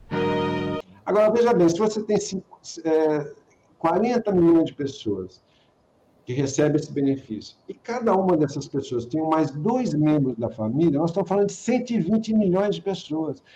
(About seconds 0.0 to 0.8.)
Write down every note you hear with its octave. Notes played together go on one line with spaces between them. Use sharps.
G#2 D3 F#3 A#4 D#5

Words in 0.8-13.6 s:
Agora, veja bem, se você tem cinco, é, 40 milhões de pessoas que recebem esse benefício, e cada uma dessas pessoas tem mais dois membros da família, nós estamos falando de 120 milhões de pessoas.